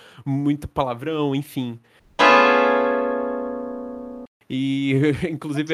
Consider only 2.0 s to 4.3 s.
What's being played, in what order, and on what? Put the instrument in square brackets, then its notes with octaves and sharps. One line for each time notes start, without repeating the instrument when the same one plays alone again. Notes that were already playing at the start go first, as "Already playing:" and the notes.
[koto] A3 B3 C#4 F4 G#4 E5